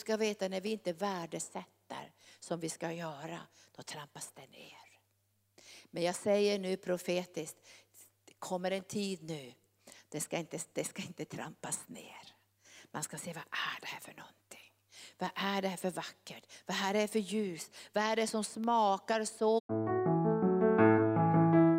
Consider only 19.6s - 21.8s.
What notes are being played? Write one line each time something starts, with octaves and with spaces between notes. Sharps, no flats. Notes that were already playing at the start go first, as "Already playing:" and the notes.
A2
F#4
E3
A3
F#3
A3
A2
A2
E3
E3
E4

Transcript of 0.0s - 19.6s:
ska veta när vi inte värdesätter som vi ska göra, då trampas det ner. Men jag säger nu profetiskt, det kommer en tid nu, det ska inte, det ska inte trampas ner. Man ska se vad är det här för någonting. Vad är det här för vackert? Vad är det för ljus? Vad är det som smakar så